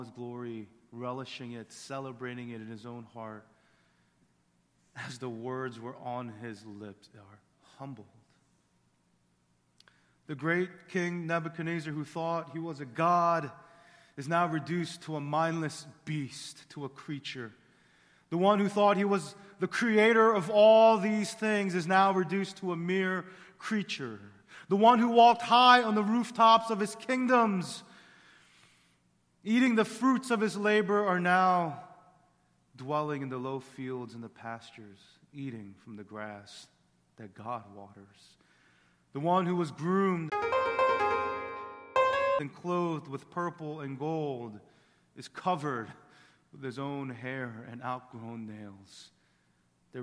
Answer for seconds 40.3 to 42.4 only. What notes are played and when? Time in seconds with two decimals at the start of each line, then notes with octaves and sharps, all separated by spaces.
40.32 G#4
40.42 A#4
40.52 C5
40.66 A#4
40.79 C5
40.89 A#4
40.99 G#4
41.11 A#4
41.96 C5
42.13 C#5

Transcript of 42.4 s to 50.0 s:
and clothed with purple and gold is covered with his own hair and outgrown nails. There